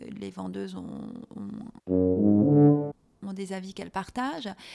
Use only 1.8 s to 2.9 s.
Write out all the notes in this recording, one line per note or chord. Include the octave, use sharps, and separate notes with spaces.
F#2
G#2
D3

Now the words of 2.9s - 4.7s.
ont des avis qu'elles partagent.